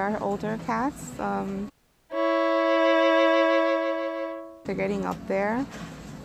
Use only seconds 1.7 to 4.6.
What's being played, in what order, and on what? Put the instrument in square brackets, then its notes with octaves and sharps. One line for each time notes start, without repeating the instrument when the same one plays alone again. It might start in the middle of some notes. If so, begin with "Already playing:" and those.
[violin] E4 C#5